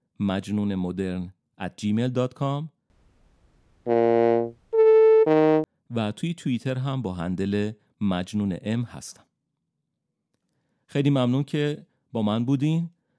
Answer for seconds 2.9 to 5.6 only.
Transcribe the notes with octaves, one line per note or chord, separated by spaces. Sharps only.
A#2
A4
D#3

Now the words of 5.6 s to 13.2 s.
و توی توییتر هم با هندل مجنون ام هستم. خیلی ممنون که با من بودین.